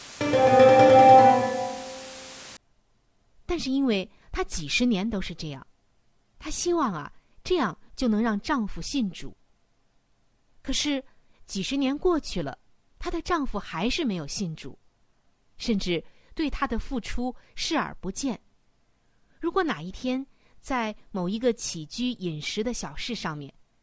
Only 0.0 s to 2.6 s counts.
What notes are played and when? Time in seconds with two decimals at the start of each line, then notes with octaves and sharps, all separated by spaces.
0.21 D4
0.33 C4
0.47 B3
0.59 C4
0.69 D4
0.79 D4
0.90 C4
0.99 D4
1.09 C4
1.18 B3